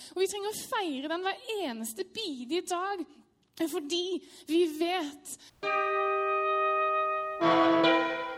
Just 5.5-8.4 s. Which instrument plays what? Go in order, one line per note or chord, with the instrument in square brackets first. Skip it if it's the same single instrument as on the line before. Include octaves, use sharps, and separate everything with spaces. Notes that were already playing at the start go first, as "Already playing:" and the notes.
[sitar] G4 [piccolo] D#5
[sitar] A#2 E3 A3 [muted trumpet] E4
[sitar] B3 A#4 B4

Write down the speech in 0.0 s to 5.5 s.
Og vi trenger å feire den hver eneste bidige dag. Fordi vi vet